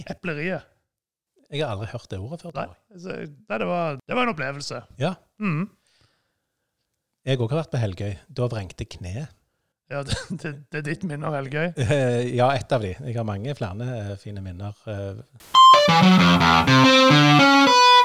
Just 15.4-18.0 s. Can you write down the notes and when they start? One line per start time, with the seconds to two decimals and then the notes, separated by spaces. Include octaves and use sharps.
15.55 C6
15.74 D5
15.89 E3
16.02 F#3
16.19 F2
16.40 E2
16.67 C3
16.84 C4
17.10 D3
17.39 C#4
17.67 B4